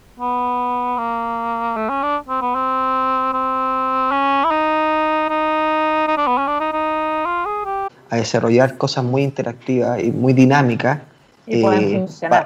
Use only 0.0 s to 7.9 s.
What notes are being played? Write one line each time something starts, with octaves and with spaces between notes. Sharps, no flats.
B3
A#3
A3
C#4
D4
C4
B3
C4
C4
C#4
E4
D#4
D#4
D#4
D4
B3
C#4
D4
D#4
D#4
F4
G#4
G4